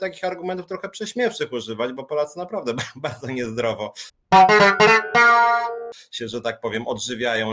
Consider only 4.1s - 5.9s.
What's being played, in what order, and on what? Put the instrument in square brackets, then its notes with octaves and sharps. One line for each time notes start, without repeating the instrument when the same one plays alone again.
[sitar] F#3
G#3
G3
G#3
A3
A#3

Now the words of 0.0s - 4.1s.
takich argumentów trochę prześmiewczych używać, bo Polacy naprawdę bardzo niezdrowo